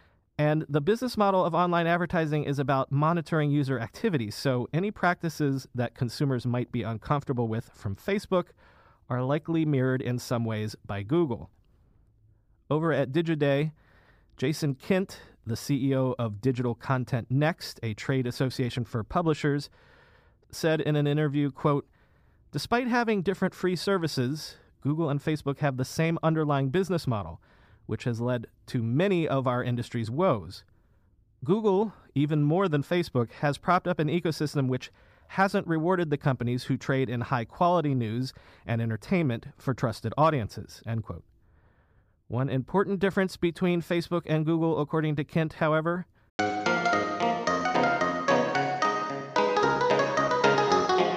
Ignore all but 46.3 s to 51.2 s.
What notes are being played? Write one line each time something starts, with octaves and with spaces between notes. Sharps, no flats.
G#2 F#5
F3 A#3 F5
F5
G#2 D#5
F3 A#3
F2 D#5
F#5
C#3 F3 B3 D#4
F5
F2 D#5
C#3 F3 B3 D#4 C#5
C#3 F#5
G#3 D#4 D#5
C#3
G#3 D#4 B4
G#4
C#2 A#4
B4
C#3 G#3 D#4
C#5
C#2 D#5
B4
C#3 G#3 D#4 A#4
G#4
F#2 G#4
F#4
F3 G#3